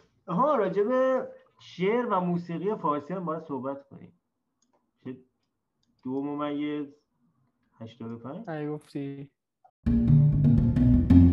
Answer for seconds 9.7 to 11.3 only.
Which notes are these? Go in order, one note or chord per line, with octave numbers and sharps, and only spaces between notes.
A#1
D3
G#1
A#2
F3
B1
E2
F2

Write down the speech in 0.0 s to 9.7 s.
ها راجع به شعر و موسیقی فارسی هم باید صحبت کنیم. چه دو ممیز هشتاد و پنج؟ ای گفتی.